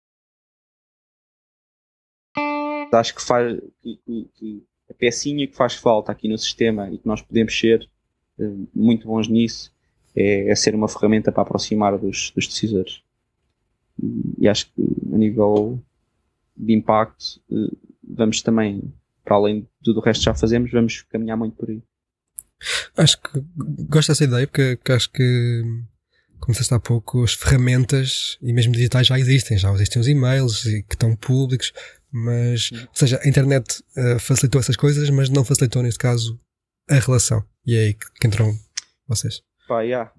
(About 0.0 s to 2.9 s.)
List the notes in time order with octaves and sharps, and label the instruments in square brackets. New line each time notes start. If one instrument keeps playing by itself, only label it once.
[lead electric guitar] D4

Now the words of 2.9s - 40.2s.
acho que faz que, que, que a pecinha que faz falta aqui no sistema e que nós podemos ser uh, muito bons nisso é, é, ser uma ferramenta para aproximar dos, dos decisores. E, acho que a nível de impacto uh, vamos também, para além de tudo o resto que já fazemos, vamos caminhar muito por aí. Acho que gosto dessa ideia porque acho que como disseste há pouco, as ferramentas e mesmo digitais já existem, já existem os e-mails que estão públicos, mas, ou seja, a internet uh, facilitou essas coisas, mas não facilitou, neste caso, a relação. E é aí que, que entram vocês. Pá, yeah.